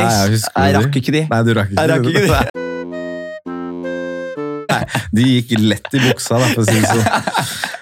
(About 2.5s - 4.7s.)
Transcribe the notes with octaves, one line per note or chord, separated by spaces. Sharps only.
F2 B4
D#5
F2 C4
C5
D3 A4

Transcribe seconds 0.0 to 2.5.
Ja, jeg, husker Jeg rakk ikke de. Nei, du rakk ikke, Jeg rakk ikke de.